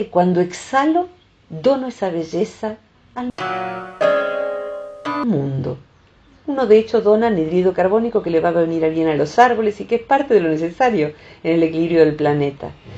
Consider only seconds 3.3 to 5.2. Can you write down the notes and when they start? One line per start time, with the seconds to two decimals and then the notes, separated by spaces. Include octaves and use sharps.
3.38 A#2 F#3
4.01 G#3 C4 C#4 D5 D#5
5.05 B2 D4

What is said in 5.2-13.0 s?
mundo. Uno de hecho dona anhidrido carbónico que le va a venir bien a los árboles y que es parte de lo necesario en el equilibrio del planeta.